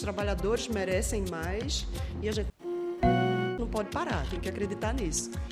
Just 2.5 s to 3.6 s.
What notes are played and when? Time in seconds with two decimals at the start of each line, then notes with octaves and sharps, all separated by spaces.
2.62 F4
3.03 B2 F#3 G#3 B3 F#4 F5 F#5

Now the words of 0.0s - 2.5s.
trabalhadores merecem mais e a gente